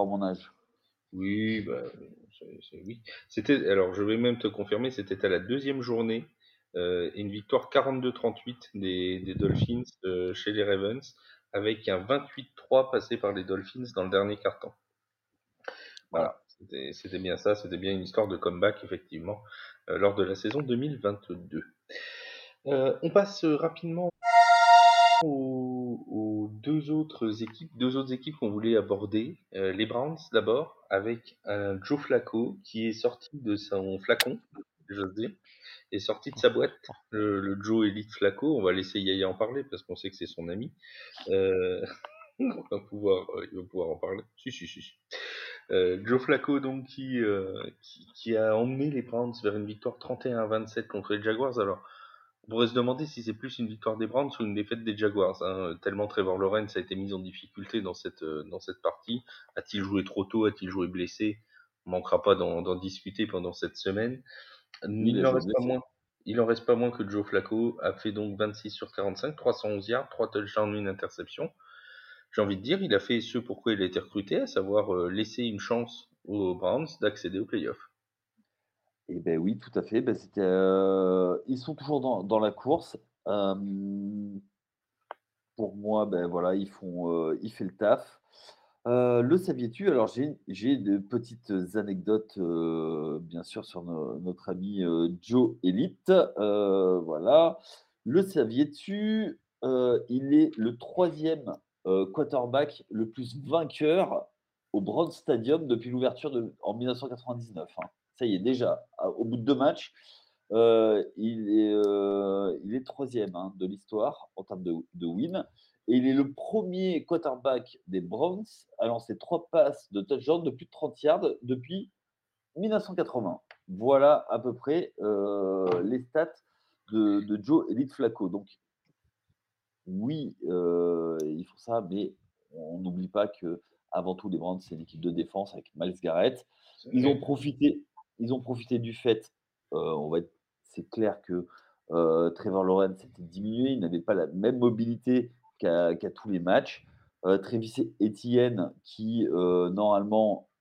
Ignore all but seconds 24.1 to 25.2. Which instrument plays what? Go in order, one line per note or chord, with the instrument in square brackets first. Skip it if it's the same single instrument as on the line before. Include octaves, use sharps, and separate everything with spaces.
[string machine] F5 A#5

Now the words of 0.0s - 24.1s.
mon âge. Oui, bah, c'est, c'est, oui. C'était alors je vais même te confirmer, c'était à la deuxième journée. Euh, une victoire 42-38 des, des Dolphins euh, chez les Ravens avec un 28-3 passé par les Dolphins dans le dernier carton. Voilà, c'était bien ça, c'était bien une histoire de comeback effectivement euh, lors de la saison 2022. Euh, on passe rapidement